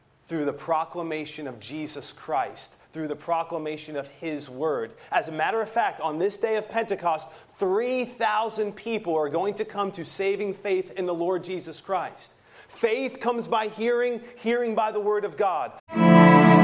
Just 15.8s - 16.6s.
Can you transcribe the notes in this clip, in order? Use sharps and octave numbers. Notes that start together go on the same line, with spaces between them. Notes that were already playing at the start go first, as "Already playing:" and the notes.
D3 F3 A3 E4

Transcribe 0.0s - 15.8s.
through the proclamation of Jesus Christ, through the proclamation of His Word. As a matter of fact, on this day of Pentecost, 3,000 people are going to come to saving faith in the Lord Jesus Christ. Faith comes by hearing, hearing by the Word of God.